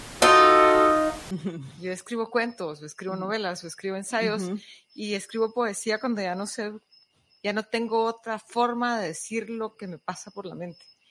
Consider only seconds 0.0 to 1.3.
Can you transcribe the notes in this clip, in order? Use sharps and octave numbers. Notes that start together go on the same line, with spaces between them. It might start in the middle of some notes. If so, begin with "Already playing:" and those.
D#4 F4 F#4 A4